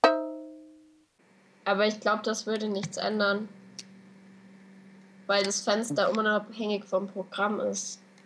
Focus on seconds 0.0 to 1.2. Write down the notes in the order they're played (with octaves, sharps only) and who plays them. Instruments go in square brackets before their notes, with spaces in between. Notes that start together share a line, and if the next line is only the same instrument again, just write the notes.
[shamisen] D#4 C5 E5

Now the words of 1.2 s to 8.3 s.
Aber ich glaube, das würde nichts ändern. Weil das Fenster unabhängig vom Programm ist.